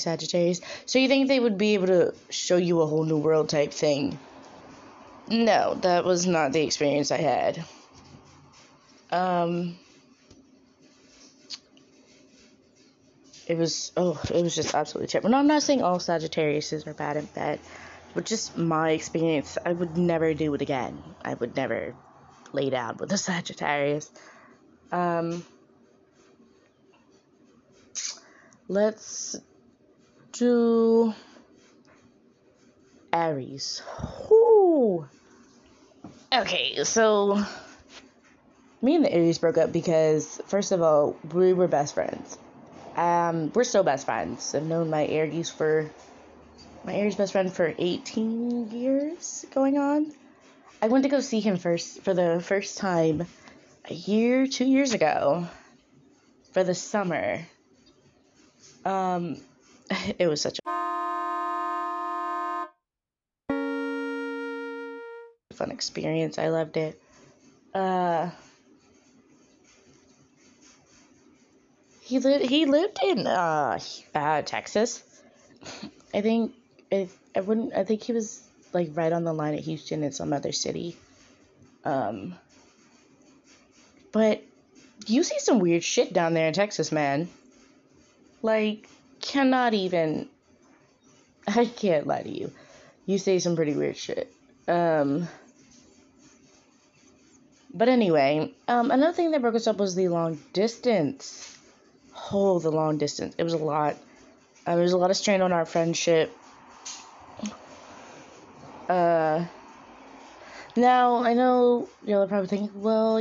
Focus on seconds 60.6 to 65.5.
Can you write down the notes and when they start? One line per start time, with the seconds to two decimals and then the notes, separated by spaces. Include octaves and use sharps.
60.66 D#4 F4
63.50 C#4 A#4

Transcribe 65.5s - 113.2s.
a fun experience. I loved it. Uh, he lived he lived in uh, uh Texas. I think if I wouldn't I think he was like right on the line at Houston and some other city. Um but you see some weird shit down there in Texas, man. Like cannot even I can't lie to you. You say some pretty weird shit. Um but anyway, um, another thing that broke us up was the long distance oh, the long distance. It was a lot. Uh, there was a lot of strain on our friendship. Uh, now I know y'all are probably thinking, well,